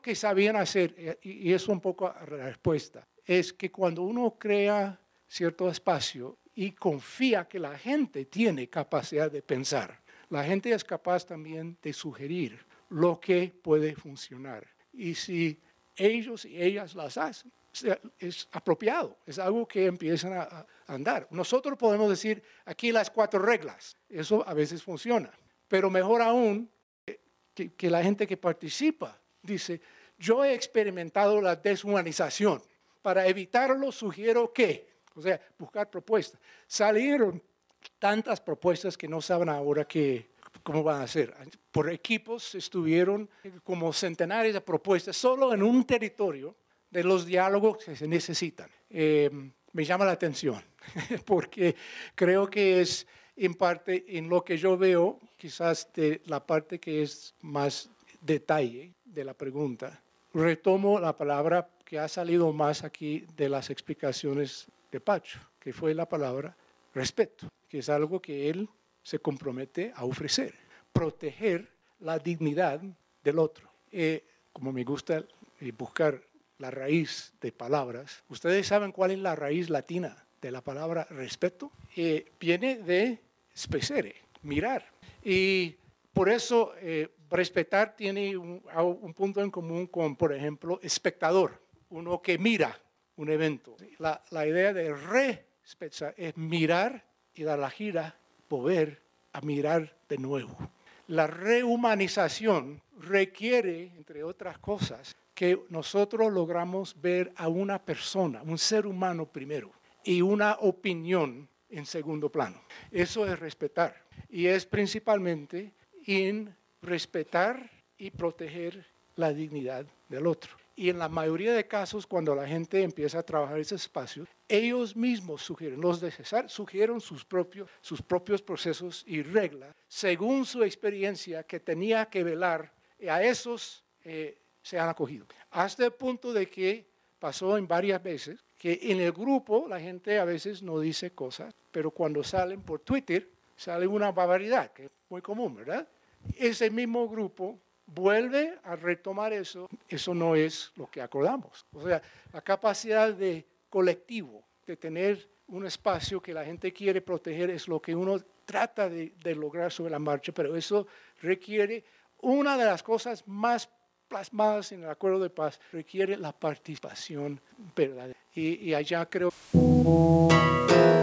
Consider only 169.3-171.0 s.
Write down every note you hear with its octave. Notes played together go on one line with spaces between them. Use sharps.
F2 D#3 B3
E3
B2 C#5 B5
E2 E3 F3 A#4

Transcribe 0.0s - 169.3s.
que sabían hacer, eh, y es un poco la respuesta, es que cuando uno crea cierto espacio y confía que la gente tiene capacidad de pensar, la gente es capaz también de sugerir lo que puede funcionar. Y si ellos y ellas las hacen, es apropiado, es algo que empiezan a andar. Nosotros podemos decir aquí las cuatro reglas, eso a veces funciona, pero mejor aún que, que la gente que participa dice, yo he experimentado la deshumanización para evitarlo, sugiero que, o sea, buscar propuestas. Salieron tantas propuestas que no saben ahora qué, cómo van a hacer. Por equipos estuvieron como centenares de propuestas solo en un territorio de los diálogos que se necesitan. Eh, me llama la atención porque creo que es en parte en lo que yo veo, quizás de la parte que es más detalle de la pregunta. Retomo la palabra que ha salido más aquí de las explicaciones de Pacho, que fue la palabra respeto, que es algo que él se compromete a ofrecer, proteger la dignidad del otro. Eh, como me gusta eh, buscar la raíz de palabras, ¿ustedes saben cuál es la raíz latina de la palabra respeto? Eh, viene de specere, mirar. Y por eso, eh, respetar tiene un, punto en común con, por ejemplo, espectador, uno que mira un evento. La, la idea de respetar es mirar y dar la gira, volver a mirar de nuevo. La rehumanización requiere, entre otras cosas, que nosotros logramos ver a una persona, un ser humano primero, y una opinión en segundo plano. Eso es respetar. Y es principalmente en respetar y proteger la dignidad del otro. Y en la mayoría de casos, cuando la gente empieza a trabajar ese espacio, ellos mismos sugieren, los de César sugieren sus propios, sus propios procesos y reglas según su experiencia que tenía que velar. A esos eh, se han acogido. Hasta el punto de que pasó en varias veces que en el grupo la gente a veces no dice cosas, pero cuando salen por Twitter sale una barbaridad, que es muy común, ¿verdad? Ese mismo grupo vuelve a retomar eso, eso no es lo que acordamos. O sea, la capacidad de colectivo, de tener un espacio que la gente quiere proteger, es lo que uno trata de, lograr sobre la marcha, pero eso requiere una de las cosas más plasmadas en el acuerdo de paz, requiere la participación verdadera. Y, allá creo